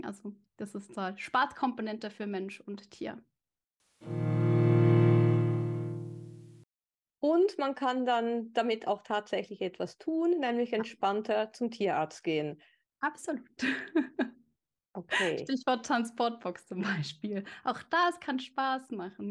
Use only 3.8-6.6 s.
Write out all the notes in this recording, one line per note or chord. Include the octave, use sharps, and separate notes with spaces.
A#2 D#3 F3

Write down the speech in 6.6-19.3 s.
Und man kann dann damit auch tatsächlich etwas tun, nämlich entspannter zum Tierarzt gehen. Absolut. Okay. Stichwort Transportbox zum Beispiel. Auch das kann Spaß machen.